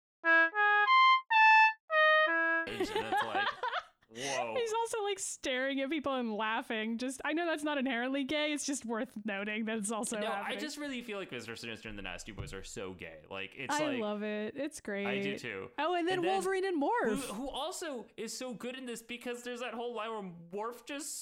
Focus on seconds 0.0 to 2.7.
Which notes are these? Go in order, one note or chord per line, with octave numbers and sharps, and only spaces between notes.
E4
G#4
C6
A5
D#5
E4